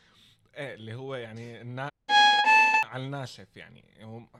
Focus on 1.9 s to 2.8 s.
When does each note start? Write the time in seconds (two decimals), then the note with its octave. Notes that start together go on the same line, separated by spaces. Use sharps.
2.10 G#5
2.45 A5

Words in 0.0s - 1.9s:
إيه اللي هو يعني النا...